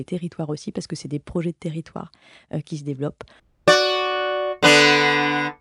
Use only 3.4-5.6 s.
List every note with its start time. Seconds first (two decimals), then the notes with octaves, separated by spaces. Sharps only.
3.68 F#4 D5
4.63 D3 B3 D4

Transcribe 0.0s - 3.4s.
les territoires aussi, parce que c'est des projets de territoire euh, qui se développent.